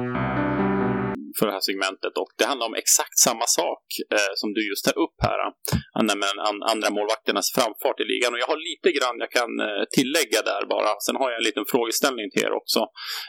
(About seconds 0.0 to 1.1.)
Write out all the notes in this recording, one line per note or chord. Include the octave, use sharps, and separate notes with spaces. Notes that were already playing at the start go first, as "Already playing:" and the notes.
Already playing: B2
C2
D4
G3
B2